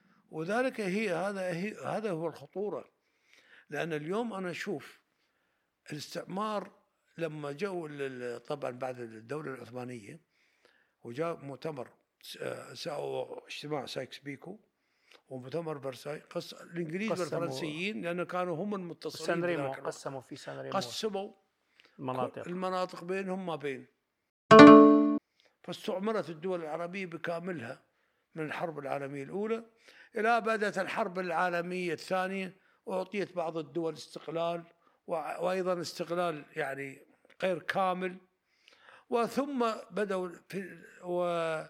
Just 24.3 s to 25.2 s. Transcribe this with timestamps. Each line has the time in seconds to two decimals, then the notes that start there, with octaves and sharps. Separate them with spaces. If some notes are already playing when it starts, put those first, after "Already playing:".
24.51 A3
24.59 D4
24.67 A3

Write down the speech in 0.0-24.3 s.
وذلك هي هذا هي هذا هو الخطورة. لأن اليوم أنا أشوف الاستعمار لما جو طبعا بعد الدولة العثمانية وجاء مؤتمر سووا اجتماع سايكس بيكو ومؤتمر فرساي قص الإنجليز والفرنسيين لأنه كانوا هم المنتصرين سان ريمو قسموا في سان ريمو. قسموا المناطق المناطق بينهم ما بين.